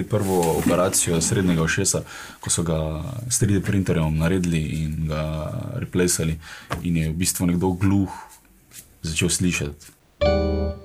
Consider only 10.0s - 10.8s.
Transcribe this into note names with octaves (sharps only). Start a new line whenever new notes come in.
D#2 G#2 G3 D5 F#5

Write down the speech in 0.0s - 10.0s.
prvo operacijo srednjega ošesa, ko so ga s 3D printerjem naredili in ga replacali. In je v bistvu nekdo gluh začel slišati,